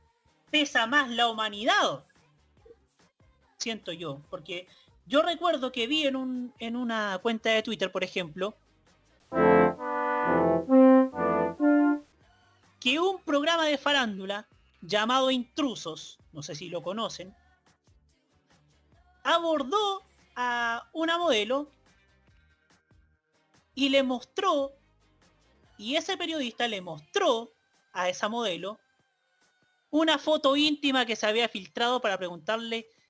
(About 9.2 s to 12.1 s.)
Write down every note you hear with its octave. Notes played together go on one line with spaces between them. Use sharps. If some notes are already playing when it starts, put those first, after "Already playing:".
F2 D3 F3 A3 C4 E4
B3 D4
F2 C3 E3 A3
C4
F2 E3 A3 B3 D4
D4 F4